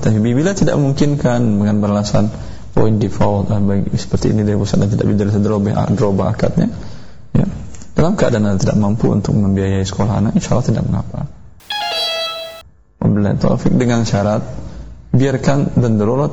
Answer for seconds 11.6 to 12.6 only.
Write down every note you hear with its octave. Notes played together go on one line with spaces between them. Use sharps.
G#5
F5
E5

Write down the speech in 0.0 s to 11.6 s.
tapi bila tidak memungkinkan dengan beralasan poin default bagi, seperti ini dari pusat dan tidak bisa drobah akadnya ya dalam keadaan anda tidak mampu untuk membiayai sekolah anak insya Allah tidak mengapa.